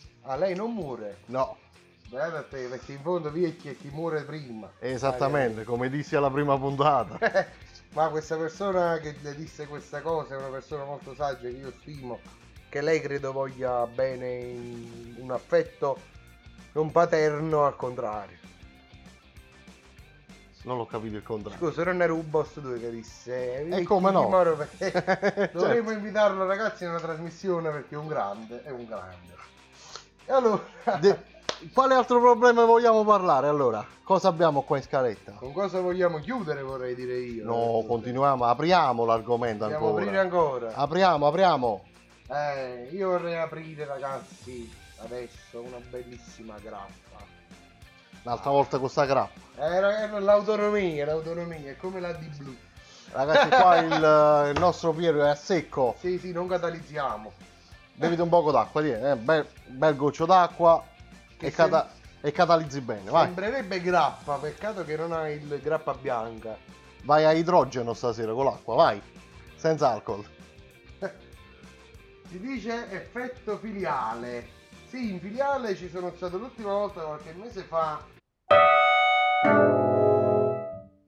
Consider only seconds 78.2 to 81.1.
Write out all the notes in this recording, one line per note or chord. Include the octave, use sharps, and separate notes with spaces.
D5 E5 F#5 D#6
G#2 B2 G#3 D4 E5